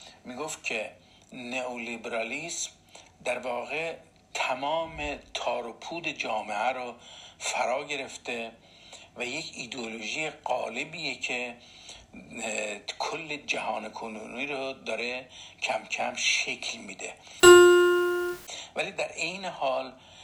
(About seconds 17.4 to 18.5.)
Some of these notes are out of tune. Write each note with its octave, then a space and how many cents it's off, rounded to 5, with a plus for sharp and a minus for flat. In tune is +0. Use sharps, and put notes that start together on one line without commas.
F4 +25